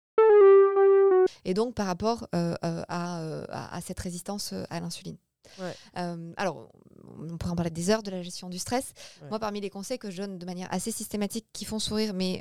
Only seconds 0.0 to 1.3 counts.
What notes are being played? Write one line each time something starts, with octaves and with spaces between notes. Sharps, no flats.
A4
G#4
G4
G4
F#4